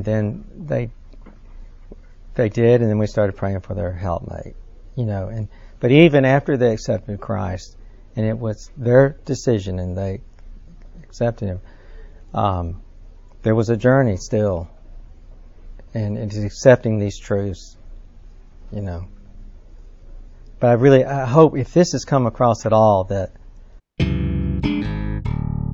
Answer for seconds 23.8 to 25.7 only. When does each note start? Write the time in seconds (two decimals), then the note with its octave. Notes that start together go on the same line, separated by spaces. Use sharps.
24.00 C#2 F#2 C3 E3
24.62 F1 G#3 D4
24.81 G#1 G#2
25.25 D1